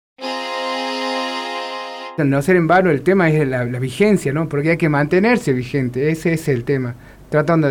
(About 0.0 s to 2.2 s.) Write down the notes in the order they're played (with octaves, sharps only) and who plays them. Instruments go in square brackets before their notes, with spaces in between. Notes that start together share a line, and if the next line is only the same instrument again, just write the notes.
[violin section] C4 F4 G#4 D#5 A#5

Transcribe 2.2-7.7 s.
no ser en vano, el tema es la, la vigencia, ¿no? Porque hay que mantenerse vigente, ese es el tema. Tratando